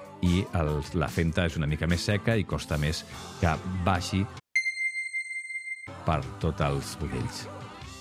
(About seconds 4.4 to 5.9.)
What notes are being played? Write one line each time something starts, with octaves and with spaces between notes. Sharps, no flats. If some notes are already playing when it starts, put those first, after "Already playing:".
C7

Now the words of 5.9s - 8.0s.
per tots els budells.